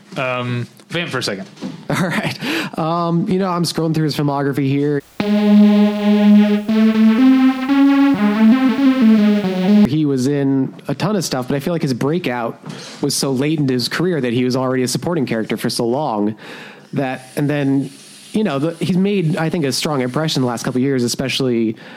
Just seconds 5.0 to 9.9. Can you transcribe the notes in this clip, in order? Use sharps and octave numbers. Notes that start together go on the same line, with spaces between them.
G#3
A3
A3
C4
C#4
F#3
G#3
A3
C4
A3
C#4
C4
A3
G#3
F#3
G#3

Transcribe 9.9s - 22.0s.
He was in a ton of stuff, but I feel like his breakout was so late into his career that he was already a supporting character for so long that, and then, you know, the, he's made, I think, a strong impression the last couple years, especially